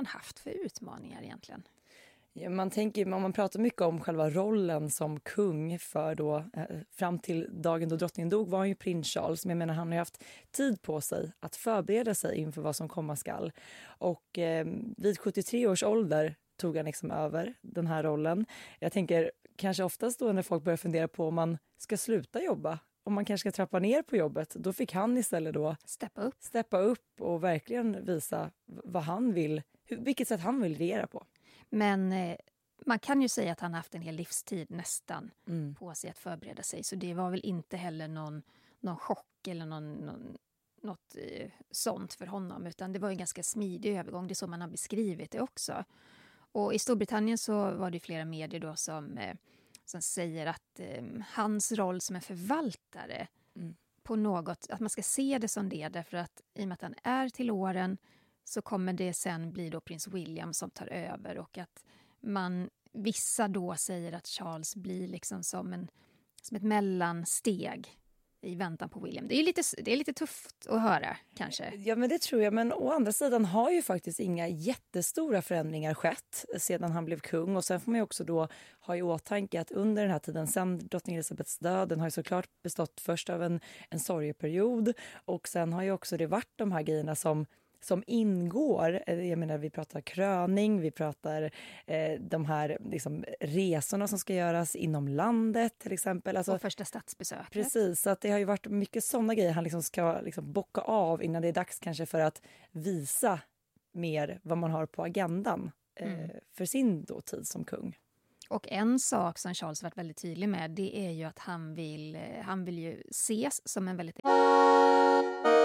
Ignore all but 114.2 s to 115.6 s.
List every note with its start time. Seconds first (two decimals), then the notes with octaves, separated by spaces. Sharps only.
114.25 C#4 F#4 A#4
115.44 A#3 D#4 A#4 D#5 F#5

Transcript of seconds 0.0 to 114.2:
han haft för utmaningar egentligen? Ja, man tänker, man pratar mycket om själva rollen som kung för då, eh, fram till dagen då drottningen dog var han ju prins Charles, men jag menar han har haft tid på sig att förbereda sig inför vad som komma skall. Och eh, vid 73 års ålder tog han liksom över den här rollen. Jag tänker kanske oftast då när folk börjar fundera på om man ska sluta jobba, om man kanske ska trappa ner på jobbet, då fick han istället då steppa upp, steppa upp och verkligen visa vad han vill, vilket sätt han vill regera på. Men eh, man kan ju säga att han haft en hel livstid nästan mm. på sig att förbereda sig, så det var väl inte heller någon, någon chock eller någon, någon något eh, sånt för honom, utan det var en ganska smidig övergång. Det är så man har beskrivit det också. Och I Storbritannien så var det flera medier då som, eh, som säger att eh, hans roll som en förvaltare mm. på något, att man ska se det som det därför att i och med att han är till åren så kommer det sen bli då prins William som tar över och att man, vissa då säger att Charles blir liksom som, en, som ett mellansteg i väntan på William. Det är, lite, det är lite tufft att höra kanske. Ja men det tror jag, men å andra sidan har ju faktiskt inga jättestora förändringar skett sedan han blev kung och sen får man ju också då ha i åtanke att under den här tiden sen drottning Elisabeths död, den har ju såklart bestått först av en, en sorgeperiod och sen har ju också det varit de här grejerna som som ingår. Eh, jag menar, vi pratar kröning, vi pratar eh, de här liksom, resorna som ska göras inom landet till exempel. Alltså, och första statsbesöket. Precis, så att det har ju varit mycket sådana grejer han liksom ska liksom bocka av innan det är dags kanske för att visa mer vad man har på agendan eh, mm. för sin då tid som kung. Och en sak som Charles varit väldigt tydlig med det är ju att han vill, eh, han vill ju ses som en väldigt